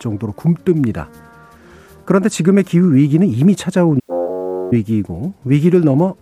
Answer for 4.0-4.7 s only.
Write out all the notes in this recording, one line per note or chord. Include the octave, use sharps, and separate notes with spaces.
F2
F#2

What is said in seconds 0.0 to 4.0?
정도로 굼뜹니다. 그런데 지금의 기후 위기는 이미 찾아온